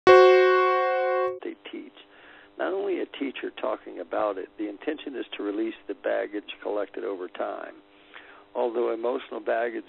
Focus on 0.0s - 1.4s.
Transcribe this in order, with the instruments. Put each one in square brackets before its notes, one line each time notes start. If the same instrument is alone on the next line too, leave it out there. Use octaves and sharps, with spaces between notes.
[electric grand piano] F#4 C5